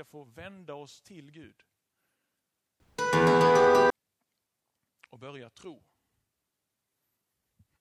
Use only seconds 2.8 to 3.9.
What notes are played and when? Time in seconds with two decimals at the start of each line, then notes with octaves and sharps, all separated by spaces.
2.98 B4
3.13 E2
3.27 E4
3.41 B3
3.55 G4
3.75 G4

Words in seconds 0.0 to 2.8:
få vända oss till Gud.